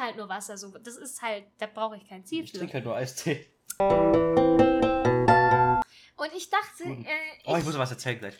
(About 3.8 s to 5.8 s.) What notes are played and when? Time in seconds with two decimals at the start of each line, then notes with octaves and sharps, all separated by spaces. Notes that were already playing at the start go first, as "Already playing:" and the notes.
Already playing: G3
3.90 E3
4.14 E3
4.37 C4
4.59 C4
4.82 C4
5.05 B2
5.28 B2 F5 A5
5.51 B2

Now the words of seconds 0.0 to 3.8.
halt nur Wasser, so, das ist halt, da brauche ich kein Ziel Ich trinke halt nur Eistee.